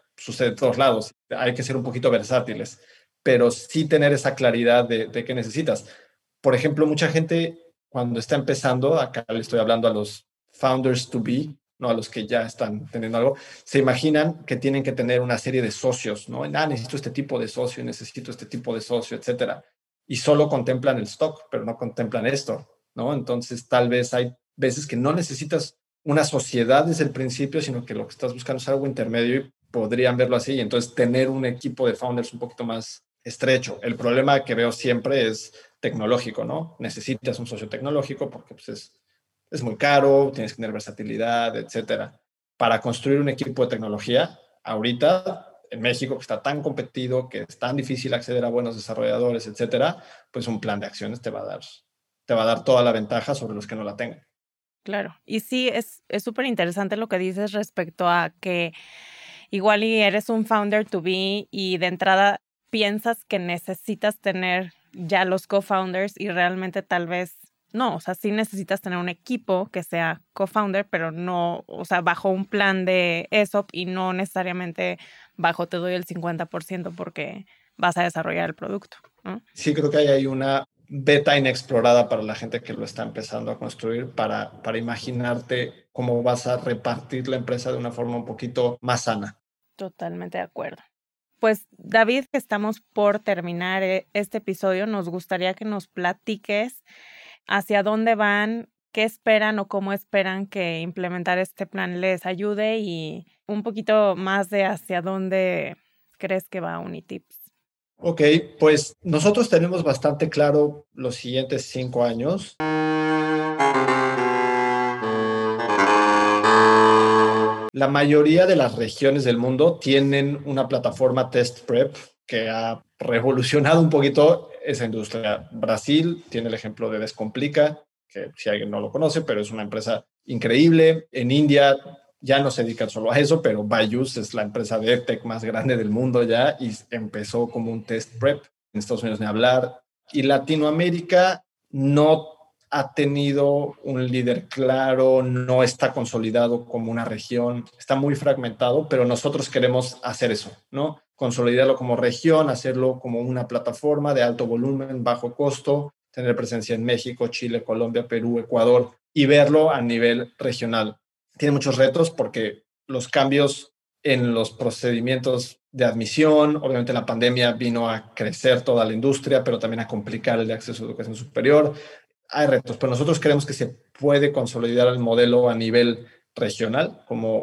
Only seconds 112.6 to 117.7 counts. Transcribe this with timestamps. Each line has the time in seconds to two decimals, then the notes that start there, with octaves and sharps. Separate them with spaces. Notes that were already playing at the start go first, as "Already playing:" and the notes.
Already playing: D#3
113.59 C#3
113.74 C3
113.87 C3
114.17 B2
115.02 A2
115.58 A#2
115.68 G#2
115.77 G2
115.86 G#2
116.44 A2